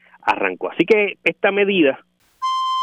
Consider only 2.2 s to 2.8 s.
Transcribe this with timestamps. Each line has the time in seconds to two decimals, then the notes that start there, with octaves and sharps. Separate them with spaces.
2.42 C6